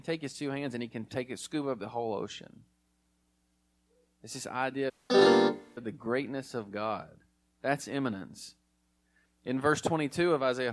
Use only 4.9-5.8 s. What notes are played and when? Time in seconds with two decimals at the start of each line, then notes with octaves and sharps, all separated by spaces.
5.10 B3
5.14 G3
5.18 D3
5.22 F4
5.25 A#3